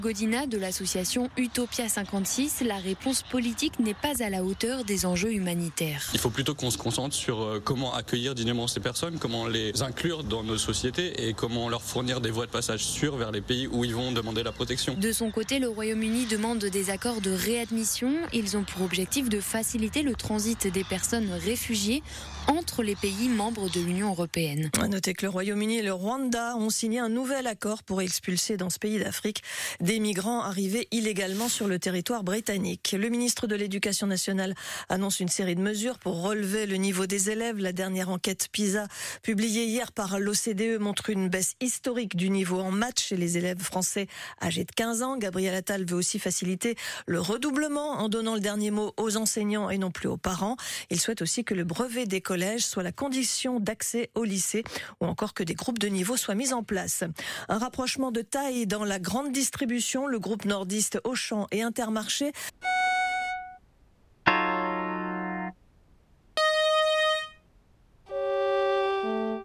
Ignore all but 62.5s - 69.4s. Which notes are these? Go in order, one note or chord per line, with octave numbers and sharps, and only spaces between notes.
F#5
F#3 D#4 F4 A4 C#5
D#5
G4 C#5
A3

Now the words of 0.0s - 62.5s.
Godina de l'association Utopia 56, la réponse politique n'est pas à la hauteur des enjeux humanitaires. Il faut plutôt qu'on se concentre sur euh, comment accueillir dignement ces personnes, comment les inclure dans nos sociétés et comment leur fournir des voies de passage sûres vers les pays où ils vont demander la protection. De son côté, le Royaume-Uni demande des accords de réadmission. Ils ont pour objectif de faciliter le transit des personnes réfugiées entre les pays membres de l'Union européenne. À noter que le Royaume-Uni et le Rwanda ont signé un nouvel accord pour expulser dans ce pays d'Afrique des migrants arrivés illégalement sur le territoire britannique. Le ministre de l'Éducation nationale annonce une série de mesures pour relever le niveau des élèves. La dernière enquête PISA publiée hier par l'OCDE montre une baisse historique du niveau en maths chez les élèves français âgés de 15 ans. Gabriel Attal veut aussi faciliter le redoublement en donnant le dernier mot aux enseignants et non plus aux parents. Il souhaite aussi que le brevet des collèges soit la condition d'accès au lycée ou encore que des groupes de niveau soient mis en place. Un rapprochement de taille dans la grande distribution. Le groupe nordiste Auchan et Intermarché